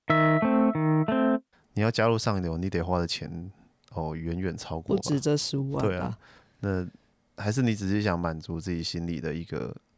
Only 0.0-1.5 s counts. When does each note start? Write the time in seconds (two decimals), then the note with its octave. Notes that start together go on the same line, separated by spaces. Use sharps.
0.10 D#3 E5
0.42 A3 C4
0.75 D#3
1.08 A3 C4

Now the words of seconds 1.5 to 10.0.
你要加入上流，你得花的钱哦远远超过不止这十五万？对啊，那还是你只是想满足自己心里的一个